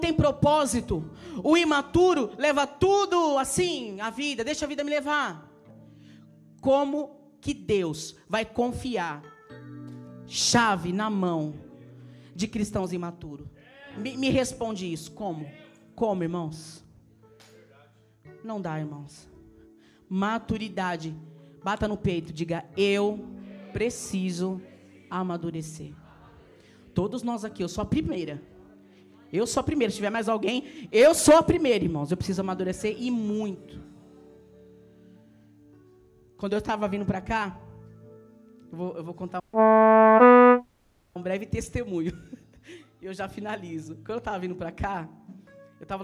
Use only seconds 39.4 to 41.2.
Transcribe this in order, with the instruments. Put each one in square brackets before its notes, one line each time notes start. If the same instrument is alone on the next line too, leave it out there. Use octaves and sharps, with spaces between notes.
[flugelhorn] A3
B3